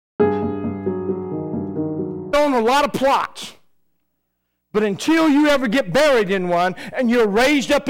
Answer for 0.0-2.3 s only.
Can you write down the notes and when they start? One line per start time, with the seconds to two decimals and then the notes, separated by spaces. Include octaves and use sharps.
0.20 G2 G#4
0.42 G2
0.64 G2
0.86 F#3
1.09 F#3
1.31 D#3
1.53 G2
1.76 D#3
1.99 F#3